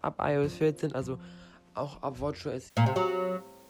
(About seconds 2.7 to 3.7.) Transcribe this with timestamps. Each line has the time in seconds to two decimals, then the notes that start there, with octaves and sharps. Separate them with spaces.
2.77 A#2
2.86 C3
2.96 F#3